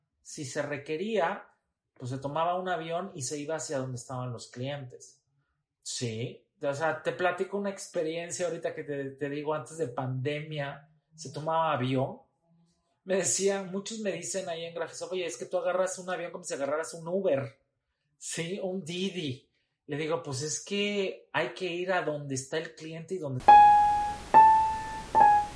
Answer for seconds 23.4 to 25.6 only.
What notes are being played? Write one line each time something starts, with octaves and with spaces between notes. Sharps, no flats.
G#5
A5
A5
G#5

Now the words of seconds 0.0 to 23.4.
si se requería, pues se tomaba un avión y se iba hacia donde estaban los clientes. Sí, o sea, te platico una experiencia ahorita que te, digo, antes de pandemia, se tomaba avión. Me decían, muchos me dicen ahí en Graphisoft, oye, es que tú agarras un avión como si agarraras un Uber, ¿sí? Un Didi. Le digo, pues es que hay que ir a donde está el cliente y donde